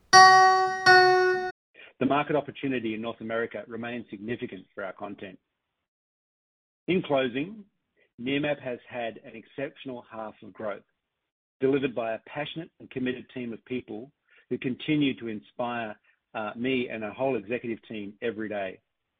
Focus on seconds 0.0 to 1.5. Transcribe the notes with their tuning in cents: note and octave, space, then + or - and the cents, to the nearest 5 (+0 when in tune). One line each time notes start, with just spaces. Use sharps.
F#4 +30
F#4 -10